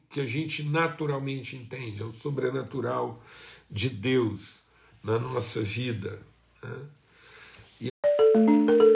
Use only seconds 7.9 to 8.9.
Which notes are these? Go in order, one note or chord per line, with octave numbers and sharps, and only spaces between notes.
D5
A4
A3
D4
A#4
A4